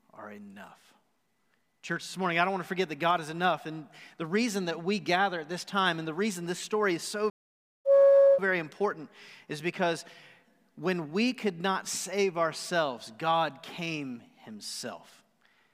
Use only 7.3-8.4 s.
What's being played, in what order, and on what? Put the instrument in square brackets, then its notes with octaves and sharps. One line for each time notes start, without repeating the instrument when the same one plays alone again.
[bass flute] C#5